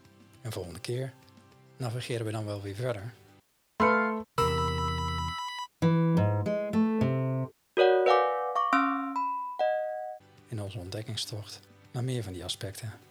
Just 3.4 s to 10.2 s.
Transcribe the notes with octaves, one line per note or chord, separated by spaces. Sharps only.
A3 F4 B4 F5 B5 C6 C#7
E2 C3 A#4 B5 E6
E3
G#2
G#3
A3
C3
F#4 A#4 C#5 D5 F#5
B4 D5 F5 F#5 G#5 D6
F5 C#6 D6
C#4 F5 C6 E6 F6 D7
B5
D#5 F#5